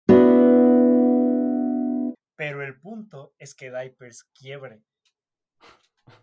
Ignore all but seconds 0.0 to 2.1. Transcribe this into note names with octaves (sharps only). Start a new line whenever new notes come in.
B3 D4 E4 F#4